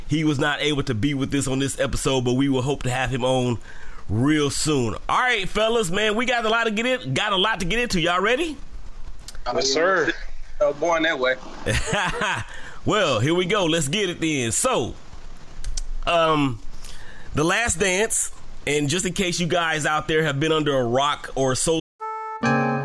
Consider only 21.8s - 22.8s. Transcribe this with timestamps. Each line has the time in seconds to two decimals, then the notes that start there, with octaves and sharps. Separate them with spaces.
22.01 A4
22.43 C#3 A#3 C4 D5 G5 G#5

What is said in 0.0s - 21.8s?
He was not able to be with us on this episode, but we will hope to have him on real soon. All right, fellas, man, we got a lot to get in. Got a lot to get into. Y'all ready? Yes, sir. Uh, born that way. well, here we go. Let's get it then. So, um, the Last Dance. And just in case you guys out there have been under a rock or so